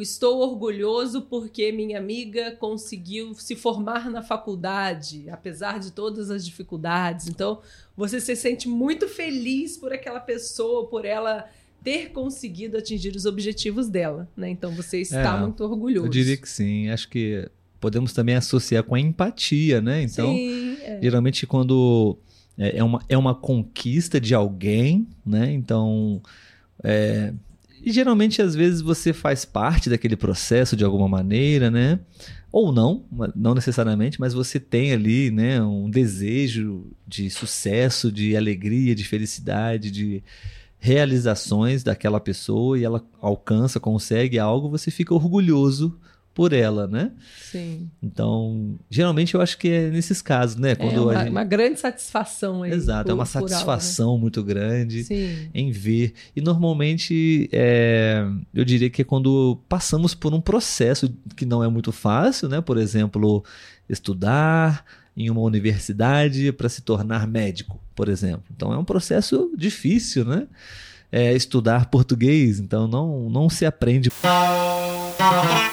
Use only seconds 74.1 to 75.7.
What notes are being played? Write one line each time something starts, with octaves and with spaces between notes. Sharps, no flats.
F3
F#3
F3
E3
A#3
A3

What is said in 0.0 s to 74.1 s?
estou orgulhoso porque minha amiga conseguiu se formar na faculdade, apesar de todas as dificuldades. Então, você se sente muito feliz por aquela pessoa, por ela ter conseguido atingir os objetivos dela, né? Então você está É, muito orgulhoso. Eu diria que sim. Acho que podemos também associar com a empatia, né? Então, sim, é. geralmente quando é é uma, é uma conquista de alguém, né? Então, é, e geralmente às vezes você faz parte daquele processo de alguma maneira, né? Ou não, não necessariamente, mas você tem ali, né, um desejo de sucesso, de alegria, de felicidade, de realizações daquela pessoa e ela alcança, consegue algo, você fica orgulhoso por ela, né? sim. Então, geralmente eu acho que é nesses casos, né? É Quando uma, a gente... uma grande satisfação aí. Exato, é por- uma por algo, né? satisfação muito grande Sim. em ver. E normalmente, é, eu diria que é quando passamos por um processo que não é muito fácil, né? Por exemplo, estudar em uma universidade para se tornar médico, por exemplo. Então é um processo difícil, né? É, estudar português, então não, não se aprende